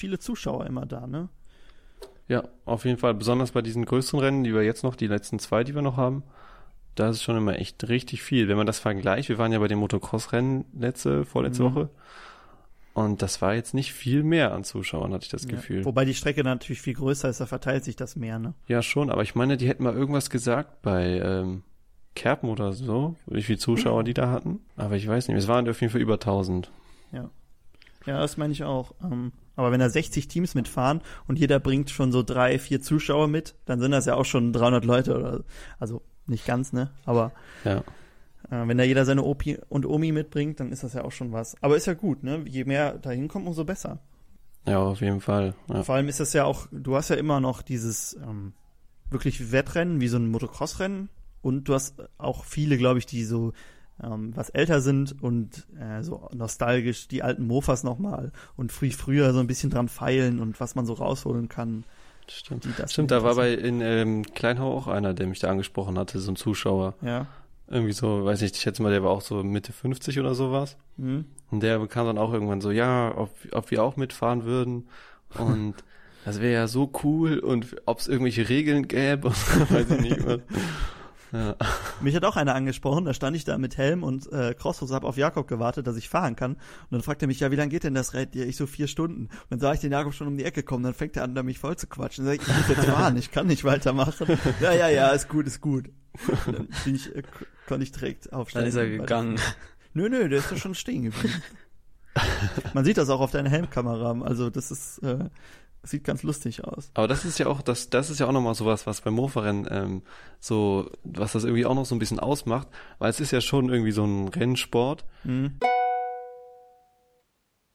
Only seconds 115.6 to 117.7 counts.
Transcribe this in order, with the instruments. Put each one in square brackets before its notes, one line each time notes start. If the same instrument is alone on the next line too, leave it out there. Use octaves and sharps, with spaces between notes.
[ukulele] B4 F#5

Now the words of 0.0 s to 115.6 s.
viele Zuschauer immer da, ne? Ja, auf jeden Fall. Besonders bei diesen größeren Rennen, die wir jetzt noch, die letzten zwei, die wir noch haben, da ist schon immer echt richtig viel. Wenn man das vergleicht, wir waren ja bei dem Motocross-Rennen letzte, vorletzte Mhm. Woche. Und das war jetzt nicht viel mehr an Zuschauern, hatte ich das Gefühl. Ja. Wobei die Strecke natürlich viel größer ist, da verteilt sich das mehr, ne? Ja, schon, aber ich meine, die hätten mal irgendwas gesagt bei ähm, Kerpen oder so, wie viele Zuschauer die da hatten. Aber ich weiß nicht, es waren auf jeden Fall über 1000. Ja. Ja, das meine ich auch. Ähm, aber wenn da 60 Teams mitfahren und jeder bringt schon so drei, vier Zuschauer mit, dann sind das ja auch schon 300 Leute oder, also nicht ganz, ne? Aber Ja. Äh, wenn da jeder seine Opi und Omi mitbringt, dann ist das ja auch schon was. Aber ist ja gut, ne? Je mehr da hinkommt, umso besser. Ja, auf jeden Fall. Ja. Vor allem ist das ja auch, du hast ja immer noch dieses ähm, wirklich Wettrennen, wie so ein Motocross-Rennen. Und du hast auch viele, glaube ich, die so ähm, was älter sind und äh, so nostalgisch die alten Mofas nochmal und früh früher so ein bisschen dran feilen und was man so rausholen kann. Stimmt. Stimmt, da war bei in ähm, Kleinhau auch einer, der mich da angesprochen hatte, so ein Zuschauer. Ja. Irgendwie so, weiß nicht, ich schätze mal, der war auch so Mitte 50 oder sowas. Mhm. Und der bekam dann auch irgendwann so, ja, ob, ob wir auch mitfahren würden. Und das wäre ja so cool und ob es irgendwelche Regeln gäbe und weiß ich nicht. Ja. Mich hat auch einer angesprochen, da stand ich da mit Helm und äh, Crossfuß, hab auf Jakob gewartet, dass ich fahren kann. Und dann fragt er mich, ja, wie lange geht denn das Rennen? Ja, ich so vier Stunden. Und dann sah ich den Jakob schon um die Ecke kommen, dann fängt er an, da mich voll zu quatschen. Dann sag ich, ich muss jetzt fahren, ich kann nicht weitermachen. Ja, ja, ja, ist gut, ist gut. Und dann bin ich, äh, k- konnte ich direkt aufsteigen. Dann ist er gegangen. Nö, nö, der ist doch schon stehen geblieben. Man sieht das auch auf deiner Helmkamera. Also das ist, äh, sieht ganz lustig aus. Aber das ist ja auch, das, das ist ja auch nochmal sowas, was beim Mofa-Rennen ähm, so, was das irgendwie auch noch so ein bisschen ausmacht, weil es ist ja schon irgendwie so ein Rennsport, Mhm.